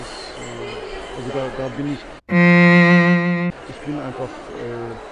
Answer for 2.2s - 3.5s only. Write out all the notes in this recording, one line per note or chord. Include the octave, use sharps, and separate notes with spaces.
F3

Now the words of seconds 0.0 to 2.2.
Äh, also da, da bin ich,